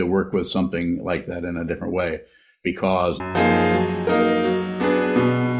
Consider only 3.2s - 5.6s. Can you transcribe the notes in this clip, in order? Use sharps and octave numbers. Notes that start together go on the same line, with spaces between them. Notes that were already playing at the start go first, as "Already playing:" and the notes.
Already playing: F#2
F3 A#3 D#4 G#4
F#3
A#3 D#4 A#4
F#3
B3 D4 G#4 B4
B2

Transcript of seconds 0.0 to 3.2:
to work with something like that in a different way because